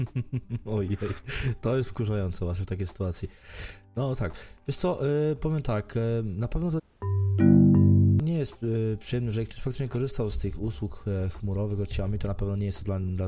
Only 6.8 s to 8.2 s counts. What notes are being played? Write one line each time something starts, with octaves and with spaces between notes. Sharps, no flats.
G2
D3 G3 B3 E4
G2